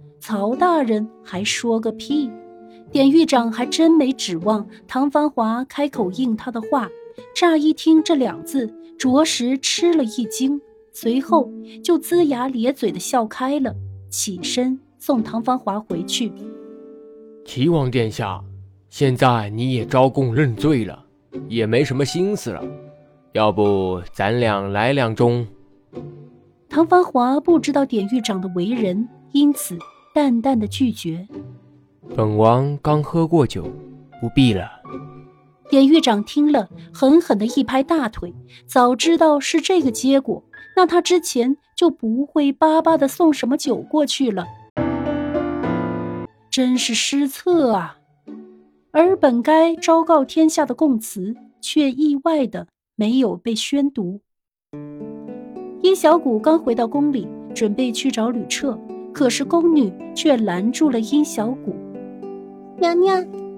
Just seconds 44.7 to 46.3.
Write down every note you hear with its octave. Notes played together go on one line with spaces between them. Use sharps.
E2 C3 E3 D4
D4
D4 F4
A2 F3 B3